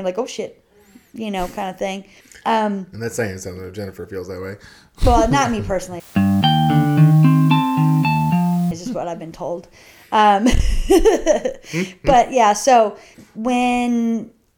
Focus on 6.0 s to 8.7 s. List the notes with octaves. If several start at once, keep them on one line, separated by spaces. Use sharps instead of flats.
G2
D#2 G5
D3
D#3
C4
C4 A5
D#3
D#2 A5
F3